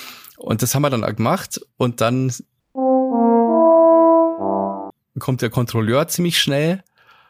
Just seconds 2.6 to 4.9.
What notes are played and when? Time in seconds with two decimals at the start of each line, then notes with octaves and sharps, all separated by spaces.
2.76 C4
3.12 A#3
3.49 E4
4.39 G2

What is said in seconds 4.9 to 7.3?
kommt der Kontrolleur ziemlich schnell.